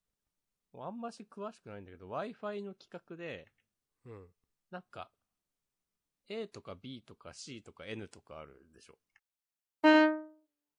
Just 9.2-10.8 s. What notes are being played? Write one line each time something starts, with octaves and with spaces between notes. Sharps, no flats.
D#4